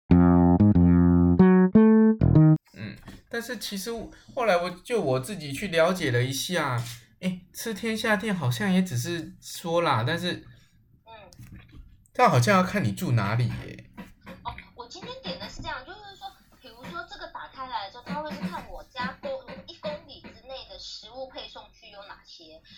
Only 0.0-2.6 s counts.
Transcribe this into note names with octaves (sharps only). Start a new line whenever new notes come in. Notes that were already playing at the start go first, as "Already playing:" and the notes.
F2
G#2
F2
F#3
A3
E1
D#3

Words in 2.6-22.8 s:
嗯，但是其实后来我就我自己去了解了一下，哎，吃天下店好像也只是说啦，但是，嗯，但好像要看你住哪里耶。哦我今天点他，会是看我家公一公里之内的食物配送区有哪些，